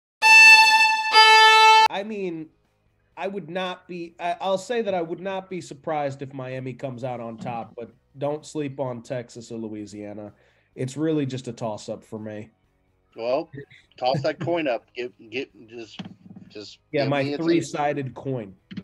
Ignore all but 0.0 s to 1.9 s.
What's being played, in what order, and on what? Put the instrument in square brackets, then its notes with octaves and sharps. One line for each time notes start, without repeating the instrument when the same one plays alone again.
[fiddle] A5
A4